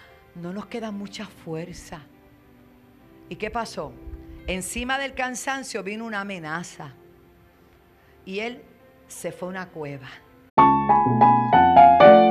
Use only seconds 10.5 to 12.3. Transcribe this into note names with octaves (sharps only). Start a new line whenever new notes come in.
C#2 A5 C#6
G#5 B5
B2 A3
G#5 B5
F2 F#5 A5
F5 G#5
F3 A3 D5 F#5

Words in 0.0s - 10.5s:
no nos queda mucha fuerza. ¿Y qué pasó? Encima del cansancio vino una amenaza. Y él se fue a una cueva